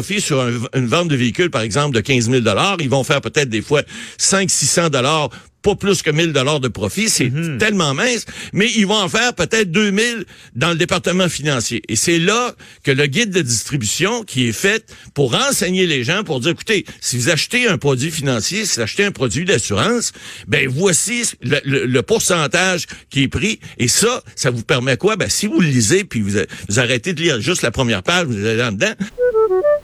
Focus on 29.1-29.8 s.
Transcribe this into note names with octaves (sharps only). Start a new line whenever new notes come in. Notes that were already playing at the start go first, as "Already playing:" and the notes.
B4
A4
F#4
D5